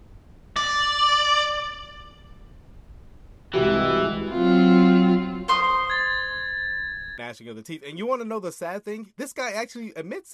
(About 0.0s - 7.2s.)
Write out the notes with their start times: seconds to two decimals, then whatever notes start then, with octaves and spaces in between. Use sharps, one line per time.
0.56 D5
3.54 C2 E3 G#3 F#4 G4
4.31 F#3 C4 F4
5.48 C5 C6 D#6
5.90 G#6 A6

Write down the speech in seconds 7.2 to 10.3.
gnashing of the teeth. And you want to know the sad thing? This guy actually admits